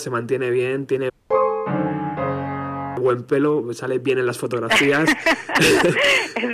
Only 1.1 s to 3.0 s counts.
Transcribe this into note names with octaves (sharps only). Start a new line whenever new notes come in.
A4 C5 G#5 C6 C#6 D#6
F#2 D3 D#3
G#5
F#1 C#3 C5